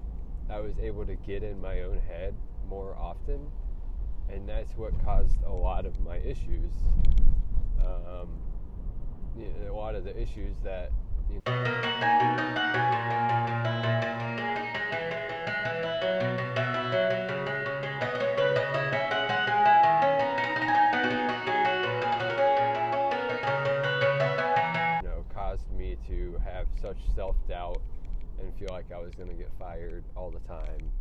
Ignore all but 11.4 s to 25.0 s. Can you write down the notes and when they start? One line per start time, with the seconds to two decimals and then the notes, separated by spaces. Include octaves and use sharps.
11.46 B2 D#5
11.65 A#3 D#5
11.83 A#3 F#5
12.01 D#4 G#5
12.20 B2
12.38 D#4 D#5
12.56 A#3 F#5
12.74 B2 G#5
12.92 A#2
13.10 A#3
13.29 A#2
13.47 A#2
13.65 E4
13.83 A#2
14.02 A#2
14.20 A#3
14.38 G#3
14.56 D#4
14.75 G#3
14.92 E3
15.11 G#3
15.29 E3
15.47 G#3
15.65 E3
15.83 E4
16.02 F#3
16.20 B2
16.38 B2
16.56 B2 E5
16.74 E4
16.92 F#3
17.10 F#3
17.29 C#3
17.46 G#3
17.66 C#3
17.83 G#3
18.01 B3 D#5
18.15 D#5
18.20 G#3 C#5
18.37 C#3 B4
18.56 C#3 D#5
18.74 E4 D#5
18.92 C#4 E5
19.11 G#3 F#5
19.29 G#3 F#5
19.47 G#3 G#5
19.65 E4
19.83 D#3
20.02 C#4
20.19 B3 A#5
20.38 D#4
20.44 A#5
20.56 D#4
20.62 A#5
20.68 G#5
20.75 D#4
20.93 B3 F#5
21.04 F#4
21.10 D#4 G#4
21.29 D#4 F#4
21.47 F#3 G#4
21.65 C#4 F#4
21.83 A#2 B4
22.01 A#2 G#4
22.12 G#4
22.20 C#4 F#4
22.30 A#4
22.37 C#4 G#4
22.57 A#2
22.75 E4
22.92 C#4
23.11 B3 A#4
23.29 D#4
23.43 G#4
23.47 C#3 A#4
23.65 C#3
23.83 C#3 B4
24.01 C#3 C#5
24.20 B3 E5
24.38 B3 G#5
24.56 E3 A#5
24.74 E3 G#5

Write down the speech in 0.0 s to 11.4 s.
I was able to get in my own head more often, and that's what caused a lot of my issues. Um, you know, a lot of the issues that you